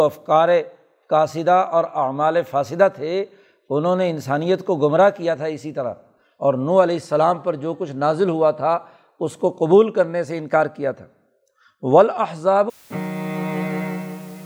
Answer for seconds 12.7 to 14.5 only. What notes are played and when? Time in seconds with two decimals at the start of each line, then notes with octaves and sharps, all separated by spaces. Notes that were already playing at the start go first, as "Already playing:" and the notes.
12.91 D#3 F#3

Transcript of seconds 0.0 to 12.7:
افکار قاصدہ اور اعمال فاصدہ تھے، انہوں نے انسانیت کو گمراہ کیا تھا اسی طرح۔ اور نو علیہ السلام پر جو کچھ نازل ہوا تھا، اس کو قبول کرنے سے انکار کیا تھا۔ ولاحزاب